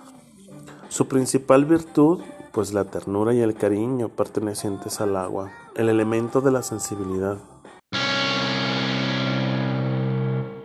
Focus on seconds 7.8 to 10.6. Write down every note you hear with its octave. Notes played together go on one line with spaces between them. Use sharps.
C2 C#4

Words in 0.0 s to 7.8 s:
Su principal virtud, pues la ternura y el cariño pertenecientes al agua, el elemento de la sensibilidad.